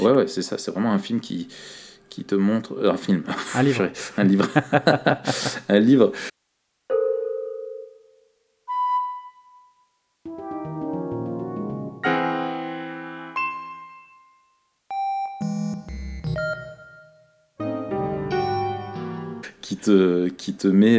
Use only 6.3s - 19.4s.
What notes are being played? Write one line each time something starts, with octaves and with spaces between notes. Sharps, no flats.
A4 A#4 C5
B5
E4
G4
D#4
D#3
C#4
F3
A#2
F4
F#4
G#3
C#3
E3 C4 G#4 F#5 F6 A#6
C6 E7
G5
E3 G#3
C2
B2 D#3
D#5 F6
A2 A3 C4 C#4 D#4 D#5
F1 B1 D3 G3
G#2 F#4 G5
E3 A#3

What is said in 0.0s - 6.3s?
Ouais, ouais, c'est ça. C'est vraiment un film qui, qui te montre. euh, un film. Un livre. un livre. un livre